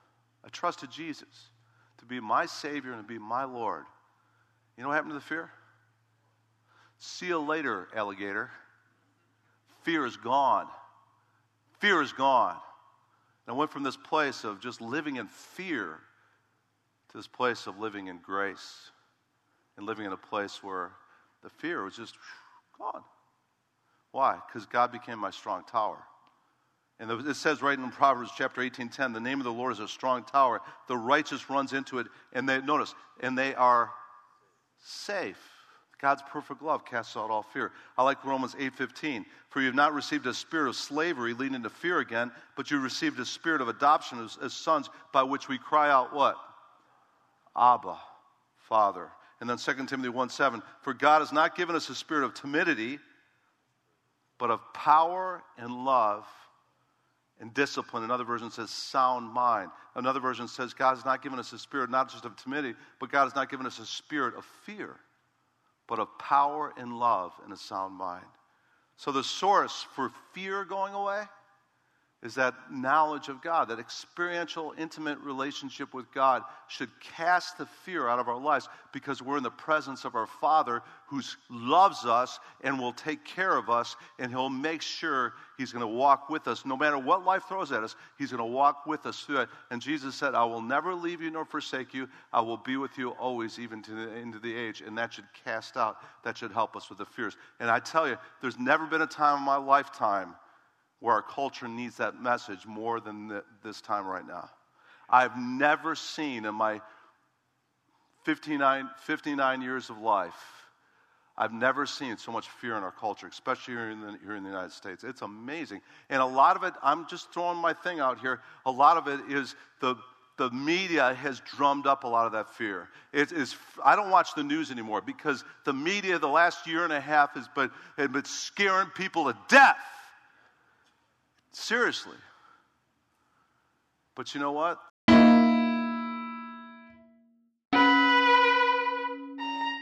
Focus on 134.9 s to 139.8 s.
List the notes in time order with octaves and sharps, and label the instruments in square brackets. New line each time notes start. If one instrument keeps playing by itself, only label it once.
[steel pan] A#3 D#4 [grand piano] E4
[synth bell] C#4 [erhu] B4
[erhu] A#5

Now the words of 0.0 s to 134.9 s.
I trusted Jesus to be my Savior and to be my Lord. You know what happened to the fear? See you later, alligator. Fear is gone. Fear is gone. And I went from this place of just living in fear to this place of living in grace and living in a place where the fear was just gone. Why? Because God became my strong tower. And it says right in Proverbs chapter 18:10, the name of the Lord is a strong tower. The righteous runs into it, and they notice, and they are safe. God's perfect love casts out all fear. I like Romans 8:15. For you have not received a spirit of slavery leading to fear again, but you received a spirit of adoption as, as sons, by which we cry out, what? Abba, Father. And then 2 Timothy 1 7, for God has not given us a spirit of timidity, but of power and love and discipline. Another version says sound mind. Another version says God has not given us a spirit not just of timidity, but God has not given us a spirit of fear, but of power and love and a sound mind. So the source for fear going away is that knowledge of God, that experiential, intimate relationship with God should cast the fear out of our lives because we're in the presence of our Father who loves us and will take care of us, and He'll make sure He's going to walk with us. No matter what life throws at us, He's going to walk with us through it. And Jesus said, I will never leave you nor forsake you. I will be with you always, even to the end of the age. And that should cast out, that should help us with the fears. And I tell you, there's never been a time in my lifetime where our culture needs that message more than the, this time right now. I've never seen in my 59, 59 years of life, I've never seen so much fear in our culture, especially here in, the, here in the United States. It's amazing. And a lot of it, I'm just throwing my thing out here, a lot of it is the, the media has drummed up a lot of that fear. It is, I don't watch the news anymore because the media the last year and a half has been, has been scaring people to death Seriously. But you know what?